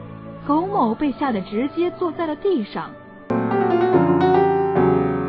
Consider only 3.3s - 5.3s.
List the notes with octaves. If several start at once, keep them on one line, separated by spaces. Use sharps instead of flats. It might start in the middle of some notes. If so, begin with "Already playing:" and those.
Already playing: A#2 F#3 A3 C4
G4
F#4
F4
F#4
F#2 D3 F3 F4
F4
F#4
G4
E2 C#3 F#3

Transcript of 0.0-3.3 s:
苟某被吓得直接坐在了地上。